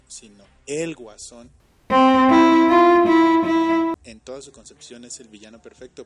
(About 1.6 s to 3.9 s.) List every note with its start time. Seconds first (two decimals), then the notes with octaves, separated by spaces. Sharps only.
1.91 C4
2.30 E4
2.69 F4
3.07 E4
3.46 E4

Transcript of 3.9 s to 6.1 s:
en toda su concepción es el villano perfecto,